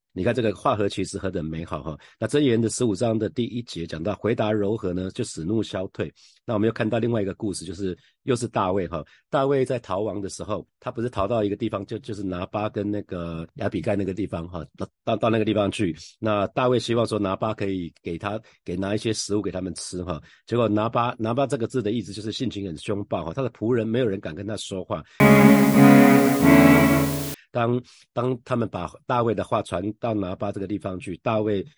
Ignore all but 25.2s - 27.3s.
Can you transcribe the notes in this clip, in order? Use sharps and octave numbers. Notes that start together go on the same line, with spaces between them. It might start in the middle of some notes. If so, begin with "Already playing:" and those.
Already playing: D2 C#3 G#3 C#4
C#3 G#3 B3
E2 D3 A3 C#4 E4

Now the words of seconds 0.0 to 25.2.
你看这个化合其实何等美好哈！那箴言的十五章的第一节讲到回答柔和呢，就使怒消退。那我们又看到另外一个故事，就是又是大卫哈。大卫在逃亡的时候，他不是逃到一个地方，就就是拿巴跟那个亚比盖那个地方哈，到到到那个地方去。那大卫希望说拿巴可以给他给拿一些食物给他们吃哈。结果拿巴拿巴这个字的意思就是性情很凶暴哈，他的仆人没有人敢跟他说话。